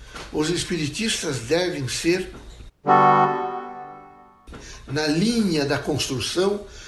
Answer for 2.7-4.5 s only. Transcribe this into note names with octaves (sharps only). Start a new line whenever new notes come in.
D3 G3 B3 F#4 A4